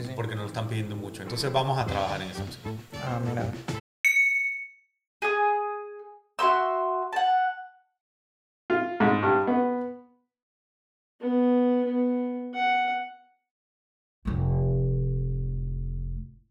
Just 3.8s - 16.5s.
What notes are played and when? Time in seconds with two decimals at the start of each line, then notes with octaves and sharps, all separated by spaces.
4.05 C#7
5.22 G#4 D#6
6.39 F#4 E5 C6 E6
7.13 F#5 A5
8.70 F4
9.00 G#2
9.23 G2
9.47 B3
11.21 B3
11.84 B3
12.54 F#5
14.25 F1 A2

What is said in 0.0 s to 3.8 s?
sí. porque nos lo están pidiendo mucho. Entonces vamos a trabajar en eso. Ah, mira.